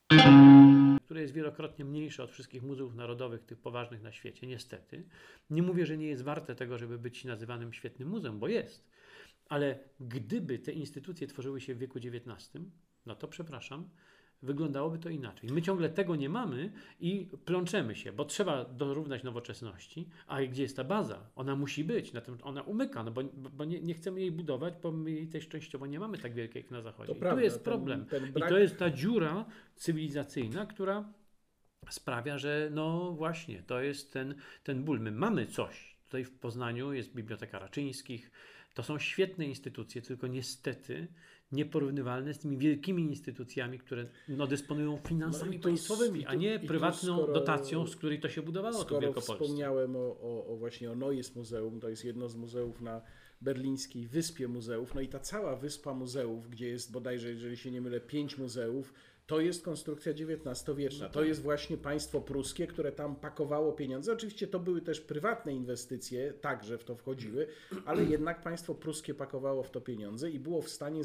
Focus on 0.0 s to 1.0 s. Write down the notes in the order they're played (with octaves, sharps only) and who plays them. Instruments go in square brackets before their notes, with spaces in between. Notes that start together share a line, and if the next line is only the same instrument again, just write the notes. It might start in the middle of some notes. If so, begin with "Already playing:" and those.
[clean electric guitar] D#3
C4
C#3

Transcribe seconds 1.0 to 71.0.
które jest wielokrotnie mniejsze od wszystkich muzeów narodowych, tych poważnych na świecie, niestety. Nie mówię, że nie jest warte tego, żeby być nazywanym świetnym muzeum, bo jest. Ale gdyby te instytucje tworzyły się w wieku XIX, no to przepraszam, wyglądałoby to inaczej. My ciągle tego nie mamy i plączemy się, bo trzeba dorównać nowoczesności, a gdzie jest ta baza? Ona musi być, ona umyka, no bo, bo nie, nie, chcemy jej budować, bo my jej też częściowo nie mamy tak wielkiej jak na zachodzie. To I prawda, tu jest problem. Ten, ten brak... I to jest ta dziura cywilizacyjna, która sprawia, że no właśnie, to jest ten, ten ból. My mamy coś. Tutaj w Poznaniu jest Biblioteka Raczyńskich. To są świetne instytucje, tylko niestety nieporównywalne z tymi wielkimi instytucjami, które no, dysponują finansami no państwowymi, a nie prywatną skoro, dotacją, z której to się budowało. Skoro wspomniałem o, o, o, właśnie o Nois Muzeum, to jest jedno z muzeów na berlińskiej wyspie muzeów. No i ta cała wyspa muzeów, gdzie jest bodajże, jeżeli się nie mylę, pięć muzeów, to jest konstrukcja XIX-wieczna. To jest właśnie państwo pruskie, które tam pakowało pieniądze. Oczywiście to były też prywatne inwestycje, także w to wchodziły, ale jednak państwo pruskie pakowało w to pieniądze i było w stanie